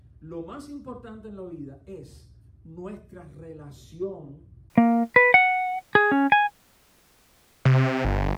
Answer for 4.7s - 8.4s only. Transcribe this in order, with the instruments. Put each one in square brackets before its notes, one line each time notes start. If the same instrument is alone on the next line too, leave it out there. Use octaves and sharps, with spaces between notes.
[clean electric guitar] A#3
B4
F#5
G#4
C#4
G#5
[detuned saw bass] C3
G1